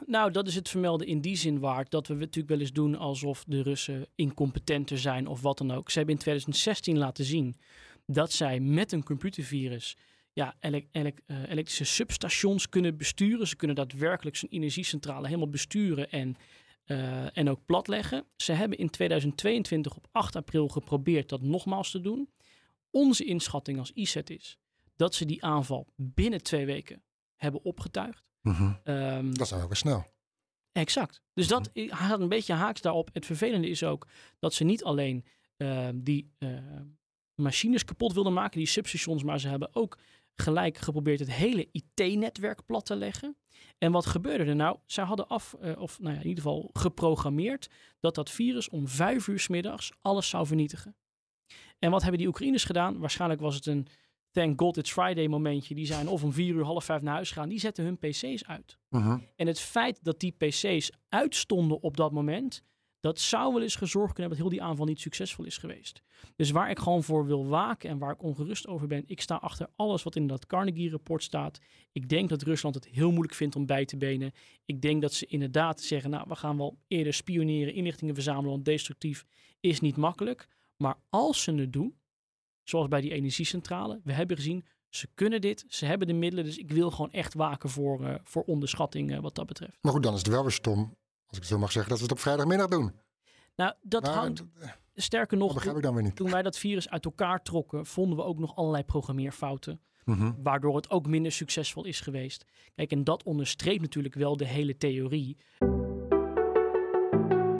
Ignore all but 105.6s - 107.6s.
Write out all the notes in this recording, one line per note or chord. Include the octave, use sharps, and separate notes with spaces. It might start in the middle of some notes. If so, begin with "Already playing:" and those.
D2 C3 G3 B3 G4 B4
E4 G4
F#4 A4
F#4 A4
F#4 A4
F#4 A4
A2 E3 A3 E4 G4
F#4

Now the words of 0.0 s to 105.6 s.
Nou, dat is het vermelden in die zin waard dat we natuurlijk wel eens doen alsof de Russen incompetenter zijn of wat dan ook. Ze hebben in 2016 laten zien dat zij met een computervirus ja, eh, elektrische substations kunnen besturen. Ze kunnen daadwerkelijk zo'n energiecentrale helemaal besturen en, eh, en ook platleggen. Ze hebben in 2022 op 8 april geprobeerd dat nogmaals te doen. Onze inschatting als ISET is dat ze die aanval binnen twee weken hebben opgetuigd. Ehm, Dat is ook weer snel. Exact. Dus dat Mhm. gaat een beetje haaks daarop. Het vervelende is ook dat ze niet alleen eh, die eh, machines kapot wilden maken, die substations, maar ze hebben ook gelijk geprobeerd het hele IT-netwerk plat te leggen. En wat gebeurde er nou? Zij hadden af, eh, of nou ja, in ieder geval geprogrammeerd, dat dat virus om vijf uur 's middags alles zou vernietigen. En wat hebben die Oekraïners gedaan? Waarschijnlijk was het een thank God it's Friday momentje. Die zijn of om vier uur, half vijf naar huis gaan. Die zetten hun PC's uit. Mhm. En het feit dat die PC's uitstonden op dat moment, dat zou wel eens gezorgd kunnen hebben dat heel die aanval niet succesvol is geweest. Dus waar ik gewoon voor wil waken en waar ik ongerust over ben, ik sta achter alles wat in dat Carnegie-rapport staat. Ik denk dat Rusland het heel moeilijk vindt om bij te benen. Ik denk dat ze inderdaad zeggen, nou, we gaan wel eerder spioneren, inlichtingen verzamelen, want destructief is niet makkelijk. Maar als ze het doen, zoals bij die energiecentrale, we hebben gezien, ze kunnen dit, ze hebben de middelen, dus ik wil gewoon echt waken voor, eh, voor onderschatting eh, wat dat betreft. Maar goed, dan is het wel weer stom, als ik zo mag zeggen, dat we het op vrijdagmiddag doen. Nou, dat Maar, hangt, eh, sterker nog, begrijp ik dan weer niet. toen wij dat virus uit elkaar trokken, vonden we ook nog allerlei programmeerfouten. Mhm. waardoor het ook minder succesvol is geweest. Kijk, en dat onderstreept natuurlijk wel de hele theorie